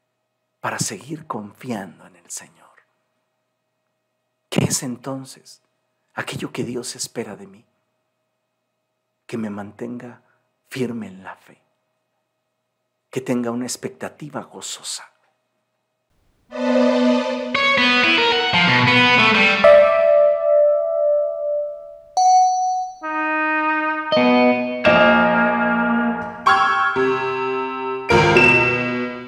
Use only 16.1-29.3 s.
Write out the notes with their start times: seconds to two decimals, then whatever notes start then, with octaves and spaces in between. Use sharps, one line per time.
16.49 B3 B4 C5 D5 D#5 A5
17.55 C#5
17.78 B3
18.04 E4
18.18 A#4
18.32 F#5
18.54 F3
18.68 B2
18.87 B3
19.19 A3
19.34 G3
19.64 D5 E5
22.17 F#5
23.03 D#4
24.12 B3 D#5
24.85 A#1 A#3 D#5 E7
26.46 G5 C#6 E6 F6 G#6
26.96 C3
28.09 G#1 C#2 A#4 D7
28.35 B2 E7